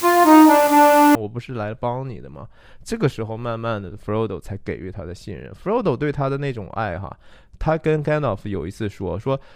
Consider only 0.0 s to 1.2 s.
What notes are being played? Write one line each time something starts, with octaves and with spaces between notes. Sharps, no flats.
F4
D#4
D4
D4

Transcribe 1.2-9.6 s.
我不是来帮你的吗？这个时候，慢慢的，Frodo 才给予他的信任。Frodo 对他的那种爱，哈，他跟 Gandalf 有一次说：“说